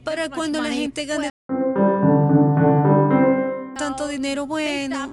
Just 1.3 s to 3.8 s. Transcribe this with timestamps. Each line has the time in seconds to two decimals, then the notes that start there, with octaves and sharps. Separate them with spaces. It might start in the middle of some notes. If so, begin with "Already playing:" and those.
1.49 C4
1.76 G3
2.03 D3
2.29 D3
2.57 D3
2.85 G3
3.10 C4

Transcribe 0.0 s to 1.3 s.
para cuando la gente gane